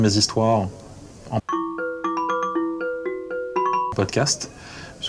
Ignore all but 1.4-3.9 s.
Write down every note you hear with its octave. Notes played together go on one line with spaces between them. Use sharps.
C#6
E4 D6
B4
E4 D6
B5
B4 D6
D6
E4
B4
F#4
B4
F#4 B5
C#6
B5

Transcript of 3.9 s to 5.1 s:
podcast. Parce